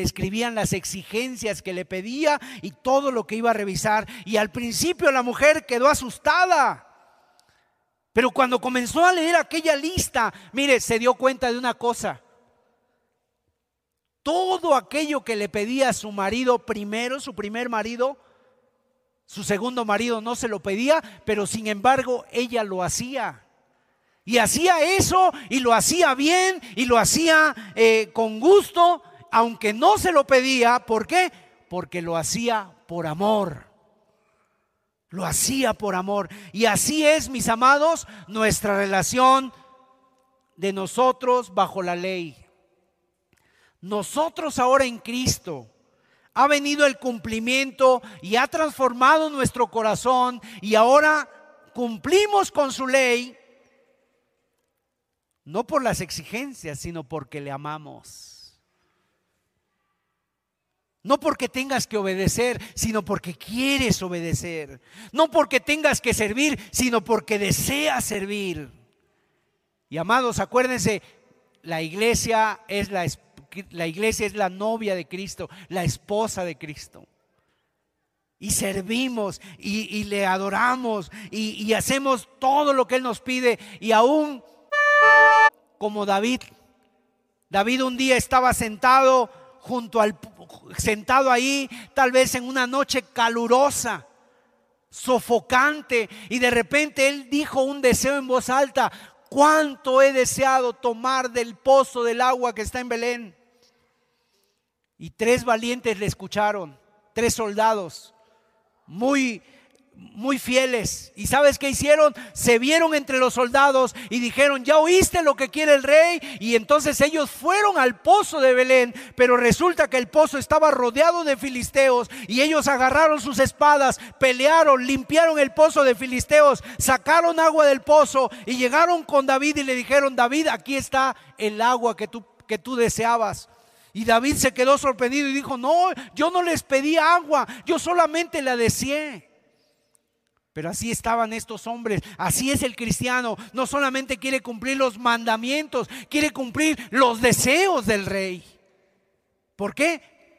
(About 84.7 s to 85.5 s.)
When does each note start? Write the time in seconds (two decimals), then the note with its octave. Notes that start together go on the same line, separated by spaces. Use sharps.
84.72 D5
85.02 A4
85.31 D5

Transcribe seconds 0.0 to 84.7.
escribían las exigencias que le pedía y todo lo que iba a revisar. Y al principio la mujer quedó asustada. Pero cuando comenzó a leer aquella lista, mire, se dio cuenta de una cosa. Todo aquello que le pedía a su marido primero, su primer marido, su segundo marido no se lo pedía, pero sin embargo ella lo hacía. Y hacía eso y lo hacía bien y lo hacía eh, con gusto aunque no se lo pedía, ¿por qué? Porque lo hacía por amor. Lo hacía por amor. Y así es, mis amados, nuestra relación de nosotros bajo la ley. Nosotros ahora en Cristo ha venido el cumplimiento y ha transformado nuestro corazón y ahora cumplimos con su ley, no por las exigencias, sino porque le amamos. No porque tengas que obedecer, sino porque quieres obedecer. No porque tengas que servir, sino porque deseas servir. Y amados, acuérdense, la iglesia es la, iglesia es la novia de Cristo, la esposa de Cristo. Y servimos y, le adoramos y, y hacemos todo lo que Él nos pide. Y aún